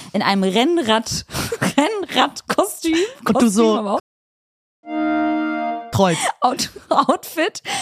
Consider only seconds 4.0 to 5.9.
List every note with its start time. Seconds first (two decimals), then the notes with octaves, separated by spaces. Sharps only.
4.86 A#3 D#4 F5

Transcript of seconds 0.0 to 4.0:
in einem Rennrad, Rennradkostüm. Und du so auch.